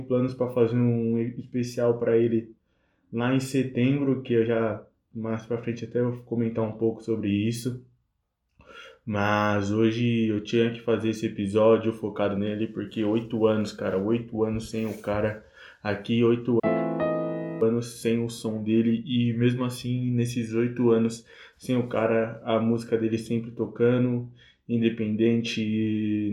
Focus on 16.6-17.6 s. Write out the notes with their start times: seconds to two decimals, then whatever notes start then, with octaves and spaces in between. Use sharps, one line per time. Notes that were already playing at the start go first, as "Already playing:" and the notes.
16.63 E3 A3 C4 F4 E5
17.00 D#5